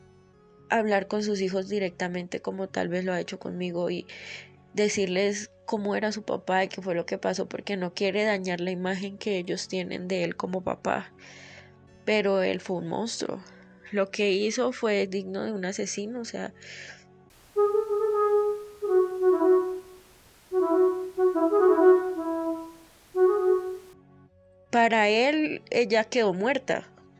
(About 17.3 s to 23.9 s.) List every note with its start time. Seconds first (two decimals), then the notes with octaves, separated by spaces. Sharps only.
17.56 G#4
17.73 A4
17.89 G#4
17.99 A4
18.11 G#4
18.82 G#4
18.88 F#4
19.20 F#4
19.32 E4
19.42 F#4
20.51 F#4
20.61 E4
20.72 F#4
21.17 F#4
21.34 E4
21.50 G#4
21.59 F#4
21.69 E4
21.79 F#4
22.15 E4
23.15 F#4
23.28 G#4
23.40 F#4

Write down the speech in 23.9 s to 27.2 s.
para él ella quedó muerta.